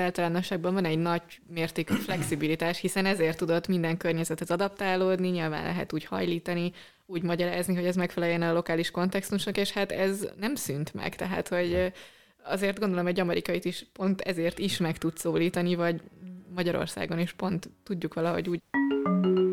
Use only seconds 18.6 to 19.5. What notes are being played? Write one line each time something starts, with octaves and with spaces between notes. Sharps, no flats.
C#4
G#4
F#3
F#4
F#4